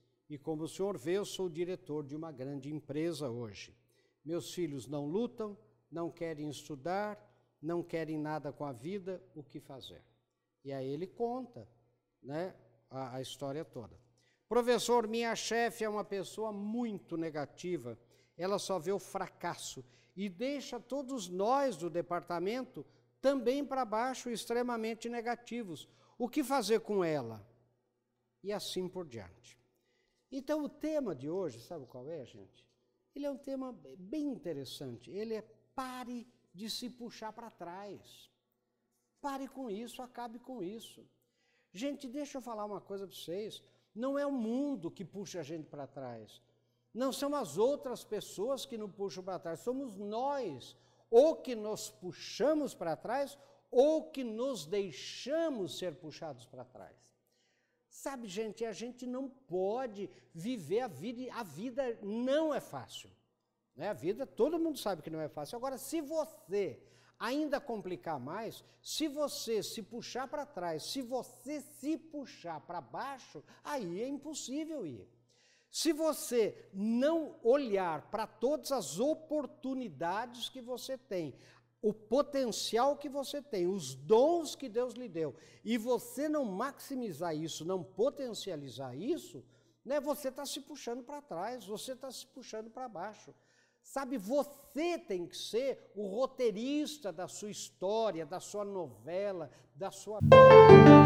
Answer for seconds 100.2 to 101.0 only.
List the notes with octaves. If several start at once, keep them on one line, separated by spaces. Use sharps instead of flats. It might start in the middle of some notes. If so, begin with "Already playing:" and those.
Already playing: G2 D3 A3
C5
A4
G2 D3 A3 G4
D4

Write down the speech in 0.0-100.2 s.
E como o senhor vê, eu sou diretor de uma grande empresa hoje. Meus filhos não lutam, não querem estudar, não querem nada com a vida, o que fazer? E aí ele conta né, a, a história toda. Professor, minha chefe é uma pessoa muito negativa, ela só vê o fracasso e deixa todos nós do departamento também para baixo, extremamente negativos. O que fazer com ela? E assim por diante. Então, o tema de hoje, sabe qual é, gente? Ele é um tema bem interessante. Ele é pare de se puxar para trás. Pare com isso, acabe com isso. Gente, deixa eu falar uma coisa para vocês. Não é o mundo que puxa a gente para trás. Não são as outras pessoas que nos puxam para trás, somos nós ou que nos puxamos para trás, ou que nos deixamos ser puxados para trás. Sabe, gente, a gente não pode viver a vida, a vida não é fácil. Né? A vida, todo mundo sabe que não é fácil. Agora, se você ainda complicar mais, se você se puxar para trás, se você se puxar para baixo, aí é impossível ir. Se você não olhar para todas as oportunidades que você tem, o potencial que você tem, os dons que Deus lhe deu, e você não maximizar isso, não potencializar isso, né, você está se puxando para trás, você está se puxando para baixo. Sabe, você tem que ser o roteirista da sua história, da sua novela, da sua